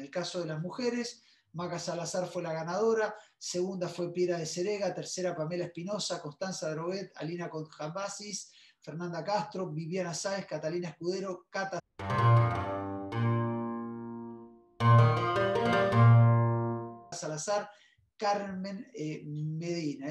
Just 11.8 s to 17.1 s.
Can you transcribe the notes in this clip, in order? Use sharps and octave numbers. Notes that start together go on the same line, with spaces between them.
G2
C3
A#2
F2
F2
G2
A#2
A#2
D#3
F3
G3
A#3
F3
G3
A#2